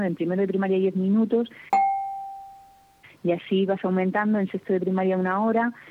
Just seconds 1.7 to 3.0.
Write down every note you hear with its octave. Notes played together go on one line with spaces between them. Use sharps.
G5